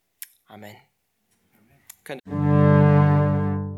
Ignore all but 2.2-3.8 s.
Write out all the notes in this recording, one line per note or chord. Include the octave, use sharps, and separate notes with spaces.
G2 D3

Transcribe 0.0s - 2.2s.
Amen. Amen. Könnt